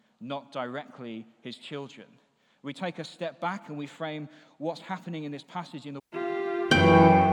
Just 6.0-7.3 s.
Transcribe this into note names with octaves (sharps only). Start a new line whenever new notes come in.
F4 G4
F#2 E3 G5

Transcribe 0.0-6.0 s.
not directly his children. We take a step back and we frame what's happening in this passage in the